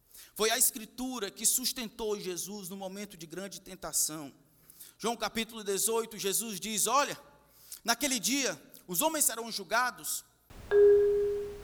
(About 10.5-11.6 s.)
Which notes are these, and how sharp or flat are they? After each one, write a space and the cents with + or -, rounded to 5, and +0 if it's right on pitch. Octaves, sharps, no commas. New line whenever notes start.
G#4 -30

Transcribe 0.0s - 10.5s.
Foi a Escritura que sustentou Jesus no momento de grande tentação. João capítulo 18, Jesus diz: Olha, naquele dia os homens serão julgados,